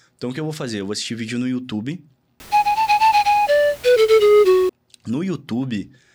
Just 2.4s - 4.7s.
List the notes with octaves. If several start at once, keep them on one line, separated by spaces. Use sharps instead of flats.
G#5
G#5
A5
G#5
A5
G#5
G#5
D5
B4
A4
A4
G#4
F#4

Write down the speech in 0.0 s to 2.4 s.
Então, o que eu vou fazer? Eu vou assistir vídeo no YouTube.